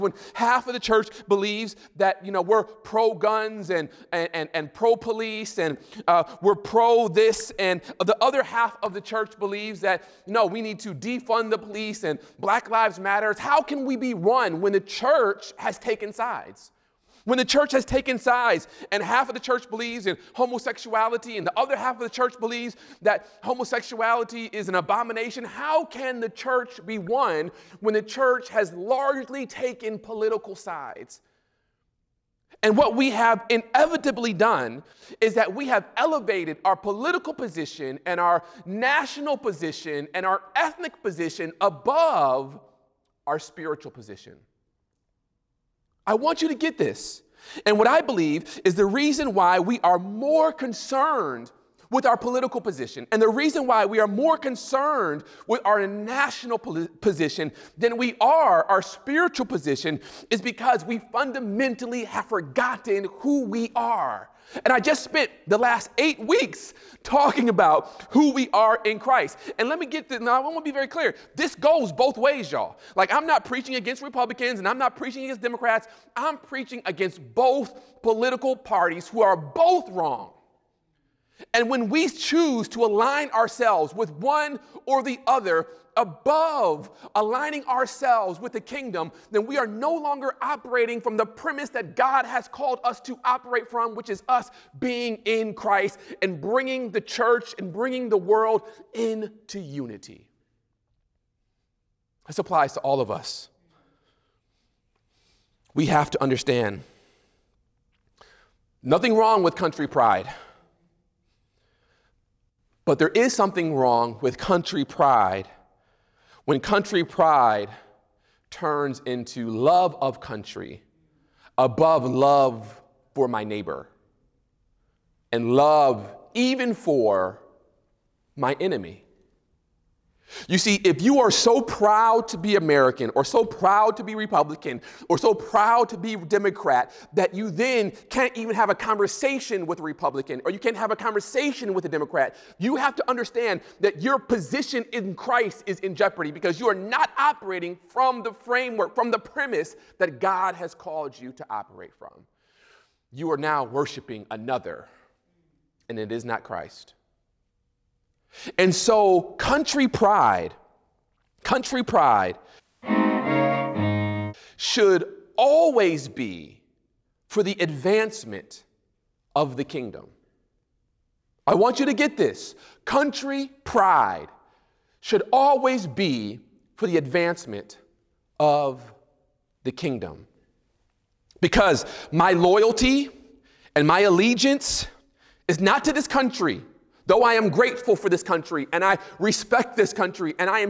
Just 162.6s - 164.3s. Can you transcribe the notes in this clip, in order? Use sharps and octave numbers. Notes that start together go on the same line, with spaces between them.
G#3 A3 B3 C4 D#4 F#4
C#3 D#4 A#4 C#5 F5
G#2 D#4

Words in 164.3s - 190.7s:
should always be for the advancement of the kingdom. I want you to get this. Country pride should always be for the advancement of the kingdom. Because my loyalty and my allegiance is not to this country, Though I am grateful for this country and I respect this country, and I am